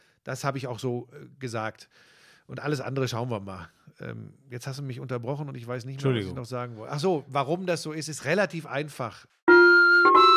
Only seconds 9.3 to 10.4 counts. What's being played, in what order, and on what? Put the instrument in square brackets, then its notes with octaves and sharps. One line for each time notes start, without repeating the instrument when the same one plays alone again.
[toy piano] F4 [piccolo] F6
[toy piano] G4
[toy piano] F#4 [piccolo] E6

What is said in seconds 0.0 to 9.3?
das habe ich auch so äh, gesagt. Und alles andere schauen wir mal. Ähm, jetzt hast du mich unterbrochen und ich weiß nicht mehr, was ich noch sagen wollte. Ach so, warum das so ist, ist relativ einfach.